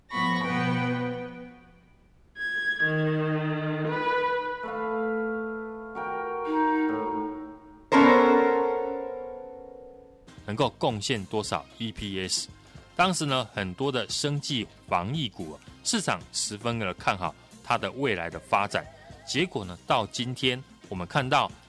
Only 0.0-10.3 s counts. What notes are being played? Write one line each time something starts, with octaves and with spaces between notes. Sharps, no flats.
A2 F3 B3 B5 C#6 A#6
B2 F3 B3 B4 G5
G#6
D#3
B4
A3 B4 F5
F#4 A#4 G5
D#4
A2
B3 C#4 A4 A#4 C5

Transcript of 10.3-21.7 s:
能够贡献多少 EPS？当时呢很多的生技防疫股市场十分的看好它的未来的发展。结果呢到今天我们看到